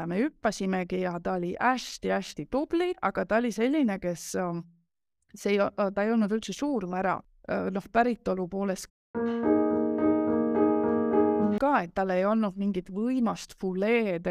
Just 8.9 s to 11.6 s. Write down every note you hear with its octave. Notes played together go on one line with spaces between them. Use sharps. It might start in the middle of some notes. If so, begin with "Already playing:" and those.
A#3
D#4 G#4
A#3
D#4 G#4
A#3
D#4 G#4
A#3
D#4 G#4
G#3